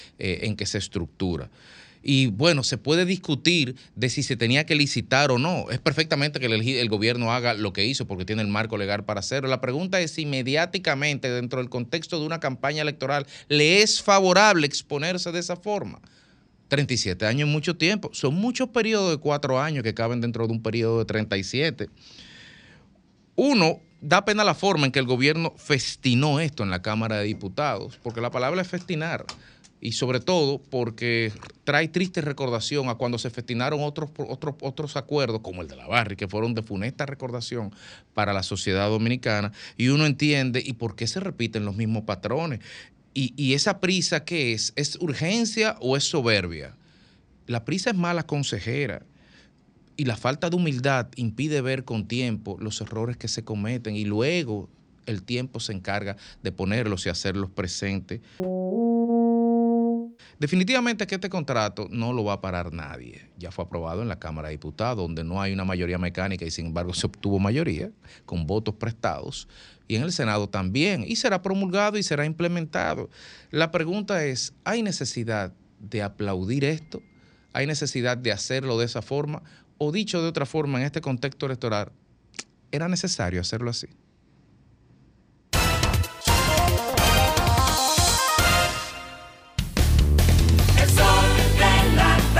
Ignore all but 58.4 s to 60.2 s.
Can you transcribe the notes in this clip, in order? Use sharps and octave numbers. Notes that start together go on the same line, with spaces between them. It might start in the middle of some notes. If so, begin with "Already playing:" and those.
Already playing: F#3
A#3
A#3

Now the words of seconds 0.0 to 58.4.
eh, en que se estructura. Y bueno, se puede discutir de si se tenía que licitar o no. Es perfectamente que el, gobierno haga lo que hizo porque tiene el marco legal para hacerlo. La pregunta es si mediáticamente, dentro del contexto de una campaña electoral, le es favorable exponerse de esa forma. 37 años es mucho tiempo. Son muchos periodos de cuatro años que caben dentro de un periodo de 37. Uno, da pena la forma en que el gobierno festinó esto en la Cámara de Diputados, porque la palabra es festinar y sobre todo porque trae triste recordación a cuando se festinaron otros, otros, otros acuerdos, como el de la Barri, que fueron de funesta recordación para la sociedad dominicana, y uno entiende y por qué se repiten los mismos patrones. Y, y esa prisa, ¿qué es? ¿Es urgencia o es soberbia? La prisa es mala consejera y la falta de humildad impide ver con tiempo los errores que se cometen y luego el tiempo se encarga de ponerlos y hacerlos presentes.